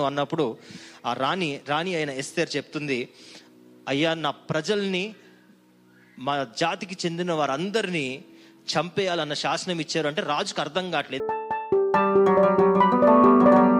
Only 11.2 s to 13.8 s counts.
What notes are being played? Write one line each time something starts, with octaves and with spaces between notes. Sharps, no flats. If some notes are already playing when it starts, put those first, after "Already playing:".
Already playing: A4
A5
A5
G4
G3 A5
G4
F#3
D5
G3
F#3 G4
G3
B5
B3
A3 D5
G3 G4
F#3
D5
F#3 G3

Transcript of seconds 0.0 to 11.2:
అన్నప్పుడు ఆ రాణి రాణి అయిన ఎస్తేర్ చెప్తుంది అయ్యా నా ప్రజల్ని మా జాతికి చెందిన వారందరినీ చంపేయాలన్న శాసనం ఇచ్చారు అంటే రాజుకు అర్థం కావట్లేదు.